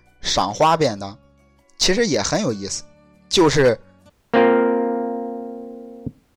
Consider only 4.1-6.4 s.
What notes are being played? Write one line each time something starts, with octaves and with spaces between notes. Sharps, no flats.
A#3 C4 F4 A#4